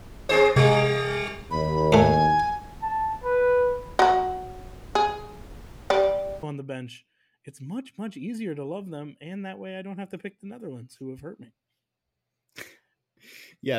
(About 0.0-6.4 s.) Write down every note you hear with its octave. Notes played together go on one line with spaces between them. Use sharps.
C4 G#4 C5
C3 G3
D#2 B5
A2 A3 G#5
A5
B4
F#3 F#4
G#4
G3 D5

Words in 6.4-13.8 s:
on the bench it's much much easier to love them and that way i don't have to pick the netherlands who have hurt me yeah